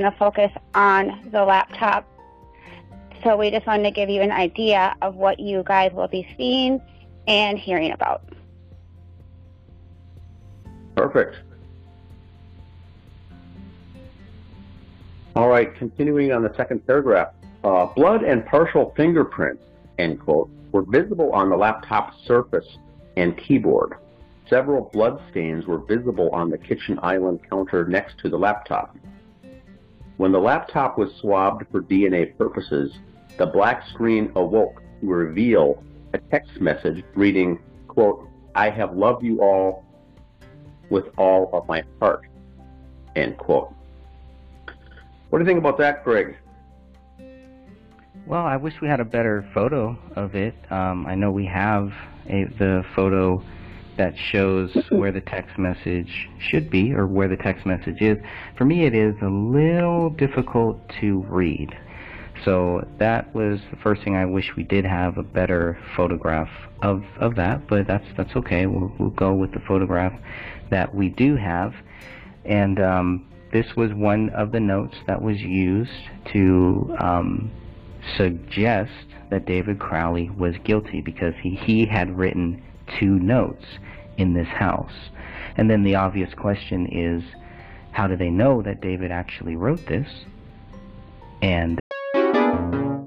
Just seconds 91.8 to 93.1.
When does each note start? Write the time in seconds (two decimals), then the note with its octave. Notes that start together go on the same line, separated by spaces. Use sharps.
91.91 C#5
92.14 C#4 E4 F#4 G4
92.33 A#3 B3 D4 E4 G#4 D5
92.53 F2
92.72 A#2 C#3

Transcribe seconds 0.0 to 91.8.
to focus on the laptop. So we just wanted to give you an idea of what you guys will be seeing and hearing about. Perfect. All right, continuing on the second paragraph. Uh, blood and partial fingerprints, end quote, were visible on the laptop surface and keyboard. Several blood stains were visible on the kitchen island counter next to the laptop. When the laptop was swabbed for DNA purposes, the black screen awoke to reveal a text message reading, quote, I have loved you all with all of my heart, end quote. What do you think about that, Greg? Well, I wish we had a better photo of it. Um, I know we have a, the photo that shows where the text message should be or where the text message is. For me, it is a little difficult to read. So that was the first thing I wish we did have a better photograph of, of that, but that's that's okay. We'll, we'll go with the photograph that we do have. And um, this was one of the notes that was used to um, suggest that David Crowley was guilty because he, he had written two notes in this house. And then the obvious question is, how do they know that David actually wrote this? And